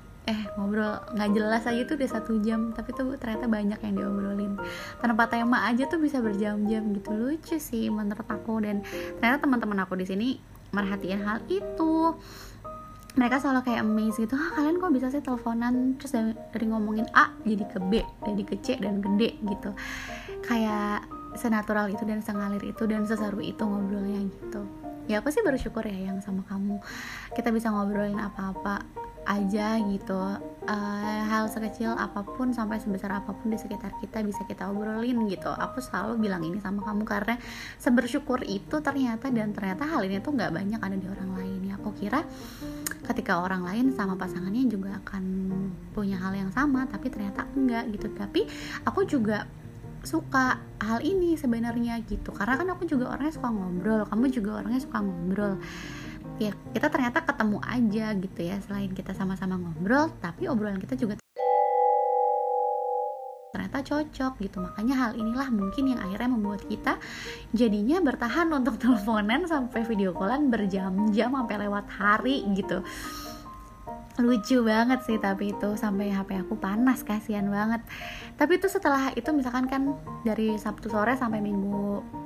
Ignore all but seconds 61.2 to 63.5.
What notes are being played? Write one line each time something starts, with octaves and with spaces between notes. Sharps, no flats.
B4 C5 D5 E5 G5 G#5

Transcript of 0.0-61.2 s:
Eh ngobrol nggak jelas aja tuh udah satu jam tapi tuh ternyata banyak yang diobrolin. Tanpa tema aja tuh bisa berjam-jam gitu. Lucu sih menurut aku. Dan ternyata teman-teman aku di sini merhatiin hal itu. Mereka selalu kayak amazed gitu. Ah kalian kok bisa sih teleponan? Terus dari, dari ngomongin A jadi ke B dari ke C dan ke D gitu. Kayak senatural itu dan sengalir itu dan seseru itu ngobrolnya gitu ya aku sih bersyukur ya yang sama kamu. Kita bisa ngobrolin apa-apa aja gitu. Uh, hal sekecil apa pun sampai sebesar apa pun di sekitar kita bisa kita obrolin gitu. Aku selalu bilang ini sama kamu karena sebersyukur itu ternyata dan ternyata hal ini tuh nggak banyak ada di orang lain ya. Aku kira ketika orang lain sama pasangannya juga akan punya hal yang sama tapi ternyata enggak gitu. Tapi aku juga suka hal ini sebenarnya gitu. Karena kan aku juga orangnya suka ngobrol kamu juga orangnya suka ngobrol. Ya kita ternyata ketemu aja gitu ya selain kita sama-sama ngobrol tapi obrolan kita juga